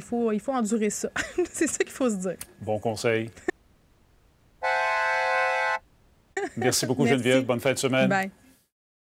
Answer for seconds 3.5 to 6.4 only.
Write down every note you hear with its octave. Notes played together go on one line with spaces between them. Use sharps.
C5 E5 F#5 G#5 A5